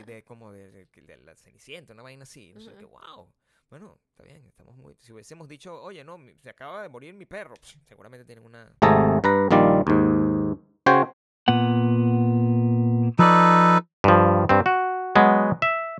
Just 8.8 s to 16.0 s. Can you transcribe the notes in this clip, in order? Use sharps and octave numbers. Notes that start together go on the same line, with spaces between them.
G#1 C3 A3 G#4 A4 A#5
G2 B4 A#5
A#1 D#3 G3 F4 D5
D#2 G#2
C#3 F#4 C5 C#5 G5
A#2 B3 F#5
F3 D#4 A4 B4 D5
G2 F3
G2 C4
F#4
F#3 G#3 B3
E5